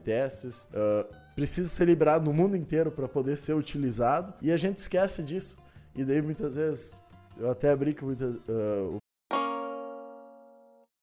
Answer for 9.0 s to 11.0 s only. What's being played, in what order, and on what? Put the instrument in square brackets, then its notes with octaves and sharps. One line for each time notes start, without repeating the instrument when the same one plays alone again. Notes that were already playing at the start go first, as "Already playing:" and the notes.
[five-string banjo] A#3 C#4 A#4